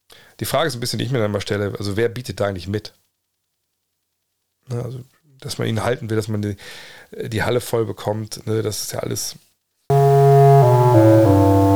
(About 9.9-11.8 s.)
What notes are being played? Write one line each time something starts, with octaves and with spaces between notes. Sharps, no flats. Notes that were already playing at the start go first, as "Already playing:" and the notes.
Already playing: C#3
B2
A2
G2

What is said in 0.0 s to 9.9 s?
Die Frage ist ein bisschen, die ich mir dann mal stelle, also wer bietet da eigentlich mit? Also, dass man ihn halten will, dass man die, die Halle voll bekommt, ne, das ist ja alles